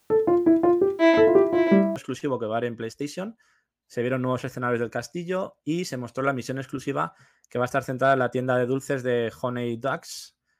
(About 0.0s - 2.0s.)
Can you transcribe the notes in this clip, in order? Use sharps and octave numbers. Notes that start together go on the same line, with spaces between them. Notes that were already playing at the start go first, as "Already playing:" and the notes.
A4
F4
E4
F4
G4
E4
A4
F4
G4
E4 F4
G3